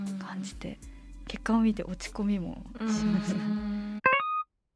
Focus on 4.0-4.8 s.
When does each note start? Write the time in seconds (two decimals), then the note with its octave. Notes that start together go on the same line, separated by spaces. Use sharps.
4.06 C5
4.13 C#5
4.20 D#6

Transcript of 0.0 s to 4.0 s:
感じて結果を見て落ち込みもしました。